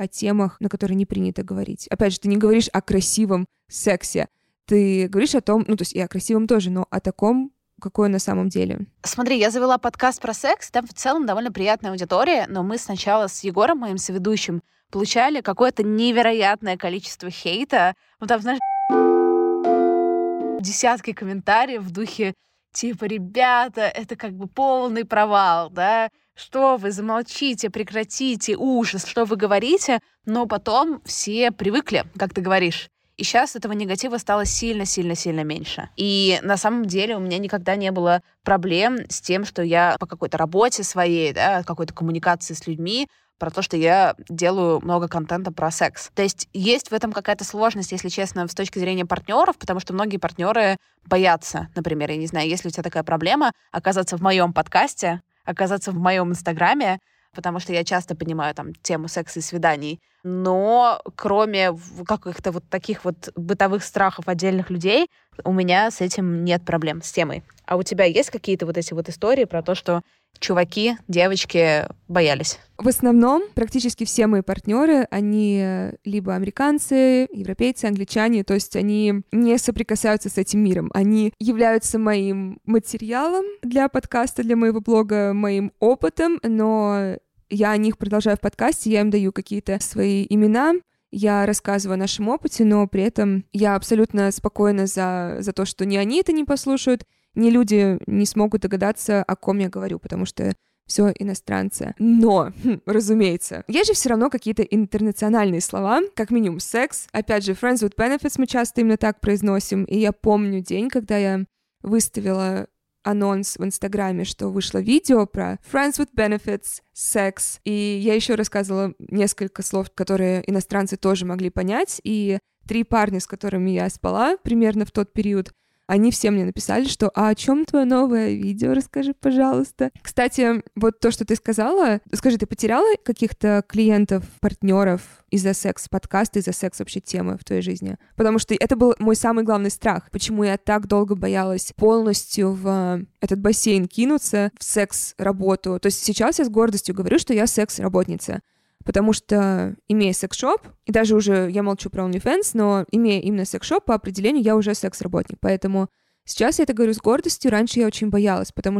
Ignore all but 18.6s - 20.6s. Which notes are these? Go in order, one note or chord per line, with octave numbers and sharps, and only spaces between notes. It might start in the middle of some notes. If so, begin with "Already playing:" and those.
Already playing: G5
C4 F4 A4
C4 F4 A4 F5
C4 E4 A4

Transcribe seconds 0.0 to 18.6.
о темах, на которые не принято говорить. Опять же, ты не говоришь о красивом сексе, ты говоришь о том, ну, то есть и о красивом тоже, но о таком, какое на самом деле. Смотри, я завела подкаст про секс, там в целом довольно приятная аудитория, но мы сначала с Егором, моим соведущим, получали какое-то невероятное количество хейта. Ну, там, знаешь,